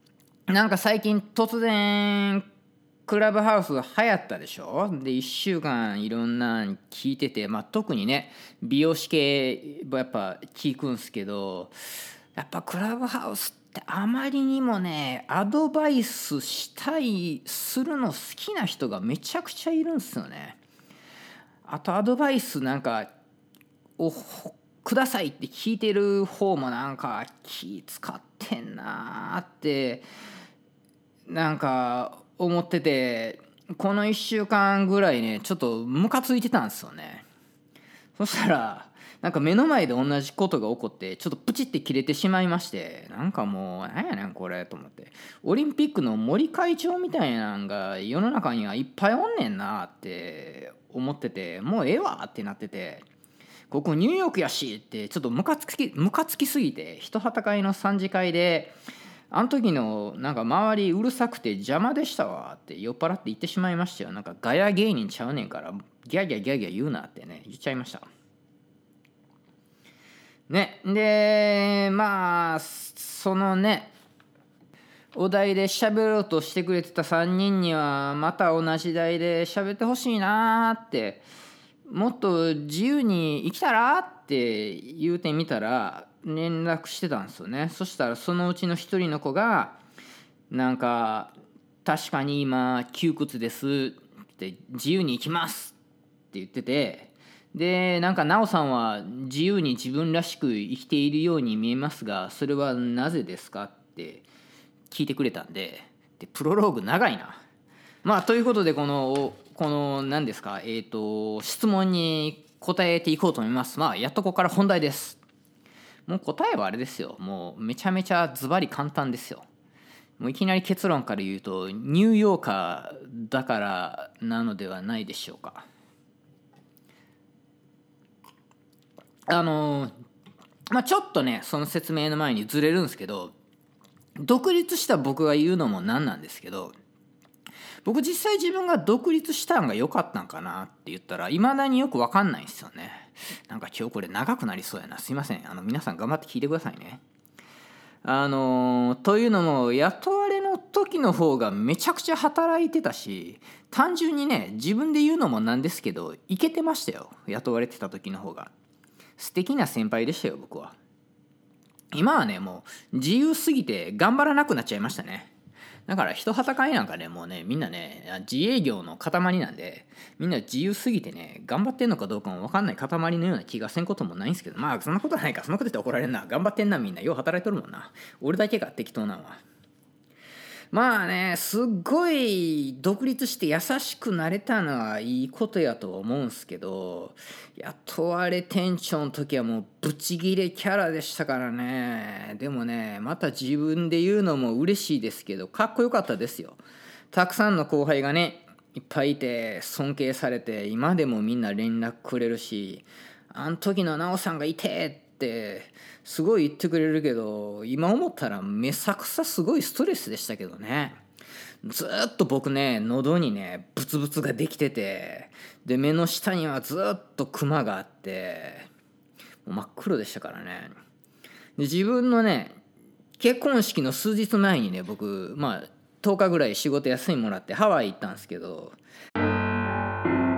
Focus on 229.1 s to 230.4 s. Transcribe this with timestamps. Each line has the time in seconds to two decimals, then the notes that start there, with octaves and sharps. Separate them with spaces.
229.16 G1 A#3 D#5 G6 B6
229.64 G3 G#5
230.05 A#1 F3 C4 C7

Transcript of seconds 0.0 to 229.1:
なんか最近突然クラブハウス流行ったでしょ？で1週間いろんなの聞いてて、まあ、特にね 美容師系はやっぱ聞くんすけどやっぱクラブハウスってあまりにもねアドバイスしたいするの好きな人がめちゃくちゃいるんすよね。あとアドバイスなんかをくださいって聞いてる方もなんか気使ってんなーってなんか思ってて この1週間ぐらいねちょっとムカついてたんですよね。そしたらなんか目の前で同じことが起こってちょっとプチって切れてしまいましてなんかもうなんやねんこれと思って。オリンピックの森会長みたいなんが世の中にはいっぱいおんねんなって思っててもうええわってなってて。ここニューヨークやしってちょっとムカつきムカつきすぎて人はた会の3次会で あの時のなんか周りうるさくて邪魔でしたわって酔っ払って言ってしまいましたよ。なんかガヤ芸人ちゃうねんからギャギャギャギャ言うなってね言っちゃいました。ねでまあそのね お題で喋ろうとしてくれてた3人にはまた同じ題で喋ってほしいなって もっと自由に生きたらって言うてみたら連絡してたんですよねそしたらそのうちの一人の子がなんか「確かに今窮屈です」って「自由に生きます」って言っててでなんか奈緒さんは自由に自分らしく生きているように見えますがそれはなぜですかって聞いてくれたんででプロローグ長いな。まあということでこのこの何ですかえっ、ー、と質問に答えていこうと思います。まあやっとここから本題です。もう答えはあれですよ。もうめちゃめちゃズバリ簡単ですよ。もういきなり結論から言うとニューヨーカーだからなのではないでしょうか。あのまあちょっとねその説明の前にずれるんですけど独立した僕が言うのもなんなんですけど僕実際自分が独立したんが良かったんかなって言ったら未だによく分かんないんですよね。なんか今日これ長くなりそうやな。すいません。あの皆さん頑張って聞いてくださいね。あのというのも雇われの時の方がめちゃくちゃ働いてたし単純にね自分で言うのもなんですけどいけてましたよ。雇われてた時の方が。素敵な先輩でしたよ僕は。今はねもう自由すぎて頑張らなくなっちゃいましたね。だから人はたかいなんかね、もうね、みんなね、自営業の塊なんで、みんな自由すぎてね、頑張ってんのかどうかもわかんない塊のような気がせんこともないんですけど、まあそんなことはないか、そんなこと言って怒られんな。頑張ってんな、みんな。よう働いとるもんな。俺だけが適当なんは。まあね、すっごい独立して優しくなれたのはいいことやと思うんすけど、雇われ店長の時はもうブチギレキャラでしたからね。でもね、また自分で言うのも嬉しいですけど、かっこよかったですよ。たくさんの後輩がね、いっぱいいて尊敬されて、今でもみんな連絡くれるし、あん時の奈緒さんがいてってすごい言ってくれるけど今思ったらめさくさすごいストレスでしたけどね。ずっと僕ね喉にねブツブツができててで目の下にはずっとクマがあって真っ黒でしたからね。で自分のね結婚式の数日前にね僕まあ 10日ぐらい仕事休みもらってハワイ行ったんですけど